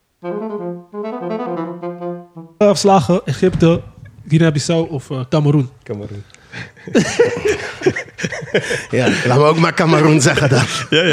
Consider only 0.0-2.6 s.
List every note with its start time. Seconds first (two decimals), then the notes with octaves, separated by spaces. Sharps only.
0.23 F3
0.31 G#3
0.41 A3
0.49 G#3
0.58 F3
0.93 G#3
1.03 A3
1.12 B3
1.21 F3
1.30 A3
1.38 B3
1.46 F3
1.56 E3
1.65 F3
1.82 F3
2.00 F3
2.36 E3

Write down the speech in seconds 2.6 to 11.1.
eh, verslagen, Egypte, Guinea-Bissau of eh, Cameroen? Cameroen. Ja, laat me ook maar Cameroen zeggen dan. Ja, ja,